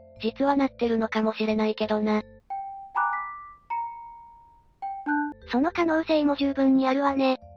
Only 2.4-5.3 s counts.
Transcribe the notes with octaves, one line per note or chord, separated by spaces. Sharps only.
G5
G5 G#5 A#5 B5 D6 F#6
D6 B6
A#5 B5 C#7
G5
D4 A5 F#6 G6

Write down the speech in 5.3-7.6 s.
その可能性も十分にあるわね。